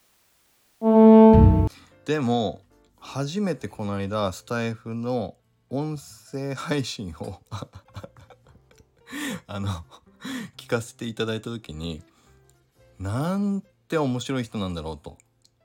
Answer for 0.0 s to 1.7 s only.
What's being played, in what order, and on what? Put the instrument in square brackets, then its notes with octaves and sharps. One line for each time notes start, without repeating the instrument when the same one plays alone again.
[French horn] A3
[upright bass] B1 F#2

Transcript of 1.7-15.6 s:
でも初めてこの間スタイフの音声配信をあの聞かせていただいた時になんて面白い人なんだろうと